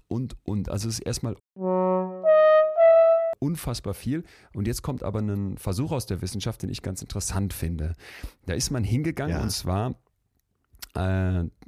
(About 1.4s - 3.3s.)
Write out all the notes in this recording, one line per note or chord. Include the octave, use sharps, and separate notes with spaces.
F#3
D#5
E5